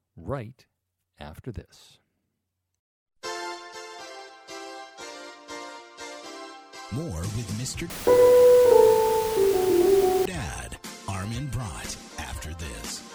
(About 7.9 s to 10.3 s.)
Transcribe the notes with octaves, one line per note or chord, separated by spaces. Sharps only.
B4
A#4
A4
G4
F#4
F4
F#4
G4
F#4